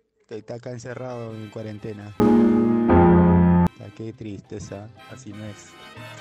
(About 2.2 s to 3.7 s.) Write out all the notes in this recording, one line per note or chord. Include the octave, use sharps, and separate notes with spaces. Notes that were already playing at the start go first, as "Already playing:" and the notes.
Already playing: A#2 G#3 D#4 G#4
F2 F3 G#3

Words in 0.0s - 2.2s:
que está acá encerrado en cuarentena.